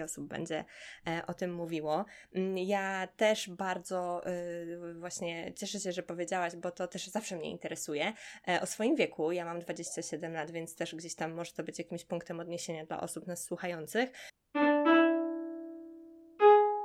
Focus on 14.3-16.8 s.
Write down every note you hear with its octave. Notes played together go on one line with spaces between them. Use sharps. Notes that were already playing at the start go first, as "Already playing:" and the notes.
D4
E4
G#4